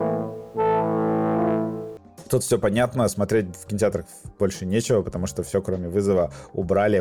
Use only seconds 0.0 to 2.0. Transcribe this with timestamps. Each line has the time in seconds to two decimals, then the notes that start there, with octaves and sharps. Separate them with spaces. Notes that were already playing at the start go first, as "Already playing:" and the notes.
Already playing: A2 E3 A#3
0.57 A2 E3 A3 A4
1.37 F4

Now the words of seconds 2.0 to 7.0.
Тут все понятно, смотреть в кинотеатрах больше нечего, потому что все, кроме вызова, убрали.